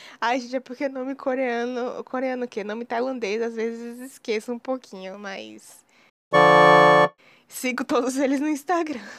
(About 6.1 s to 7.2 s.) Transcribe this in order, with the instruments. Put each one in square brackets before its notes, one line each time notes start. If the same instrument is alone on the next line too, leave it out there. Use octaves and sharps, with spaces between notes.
[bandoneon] D3 F3 D5 C#6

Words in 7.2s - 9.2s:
Sigo todos eles no Instagram.